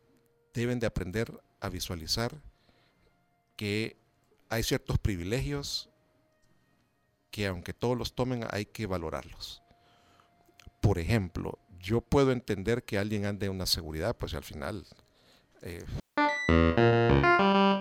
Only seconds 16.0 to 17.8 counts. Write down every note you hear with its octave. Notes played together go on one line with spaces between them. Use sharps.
D4
B6
E2
A#2
A#2
C#2
F4
G3
G3